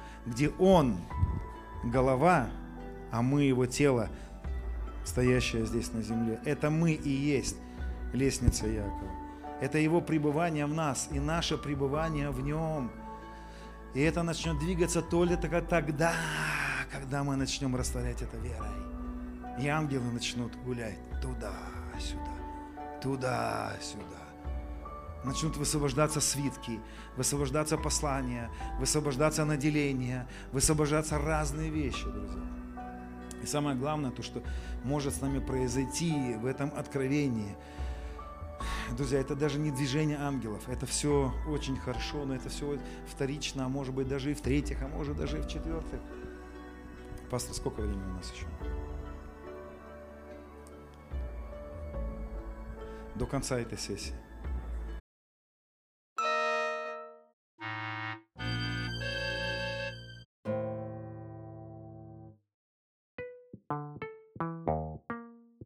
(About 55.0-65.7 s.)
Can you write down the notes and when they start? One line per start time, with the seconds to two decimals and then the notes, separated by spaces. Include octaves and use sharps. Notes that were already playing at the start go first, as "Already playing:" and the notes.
56.18 A#3 D#5 E6
57.60 A2 D#4
58.39 A#1 B3 D4 G6
59.00 C5 C#5 A5
60.45 D#2 A2 C5
63.18 B4
63.70 D3
64.02 A4
64.40 E3
64.68 D#2
65.10 A#3